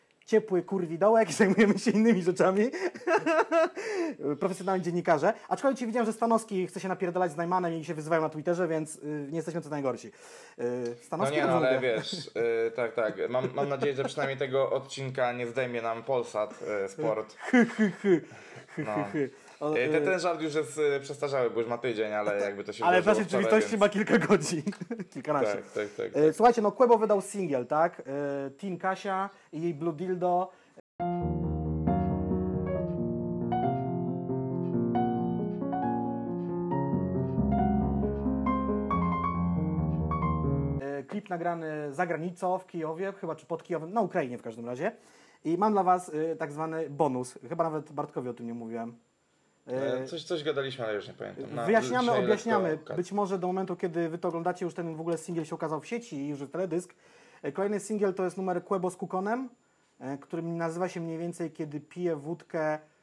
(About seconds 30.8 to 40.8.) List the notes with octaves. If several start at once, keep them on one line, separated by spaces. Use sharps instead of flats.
F3 F5
D#2
D#2
D#2
F#2 F5
D#3
F#3
D#3
C#5
F3 D#5
A#2
F3
A#2
F#5
C3 F5
F3
C4
C3
F3
A#2
A#2 F#5
F3
G#3
C#4
F#5
A#2 G#5
C#4
F3
F3
C#3 A#5
F#2
C3
C#2
F5
F#3 F#5
C#2
G#3
C4
C4 C6
G#3
F2 C#6
C6
F2 C6
C#6
F2
D#3
D#2
D#2
C#6
D#2 C6
C#3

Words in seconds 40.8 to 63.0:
Klip nagrany za granicą w Kijowie, chyba czy pod Kijowem, na Ukrainie w każdym razie. I mam dla Was tak zwany bonus. Chyba nawet Bartkowi o tym nie mówiłem. Coś, coś gadaliśmy, ale już nie pamiętam. Na- Wyjaśniamy, objaśniamy. Być może do momentu, kiedy Wy to oglądacie, już ten w ogóle singiel się ukazał w sieci i już jest teledysk. E, Kolejny singiel to jest numer Quebo z Kukonem, e, który nazywa się mniej więcej Kiedy piję wódkę,